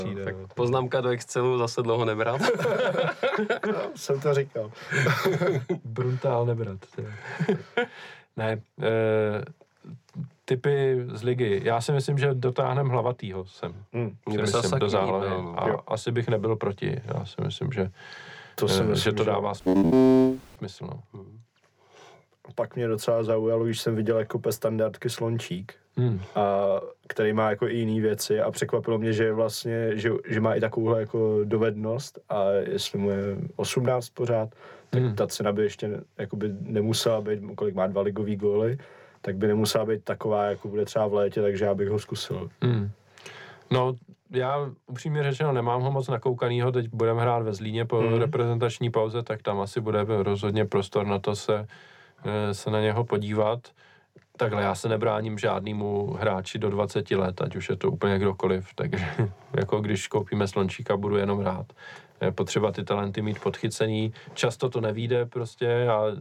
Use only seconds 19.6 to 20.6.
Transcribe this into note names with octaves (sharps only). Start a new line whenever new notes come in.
F#2
G2
E2
C3